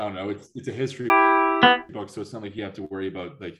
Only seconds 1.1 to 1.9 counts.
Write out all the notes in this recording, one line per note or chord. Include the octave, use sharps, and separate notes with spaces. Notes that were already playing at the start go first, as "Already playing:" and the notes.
Already playing: E4 G4
B3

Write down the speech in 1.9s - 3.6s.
book, so it's not like you have to worry about like